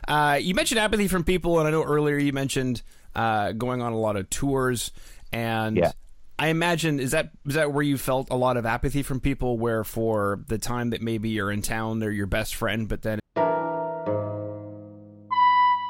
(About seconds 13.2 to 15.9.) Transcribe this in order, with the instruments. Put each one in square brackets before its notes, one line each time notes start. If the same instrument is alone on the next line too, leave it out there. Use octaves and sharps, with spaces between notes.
[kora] E3 D4 A#4
G#2
[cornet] B5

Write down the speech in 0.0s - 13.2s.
Uh, you mentioned apathy from people, and I know earlier you mentioned uh, going on a lot of tours, and yeah. I imagine is that is that where you felt a lot of apathy from people, where for the time that maybe you're in town, they're your best friend, but then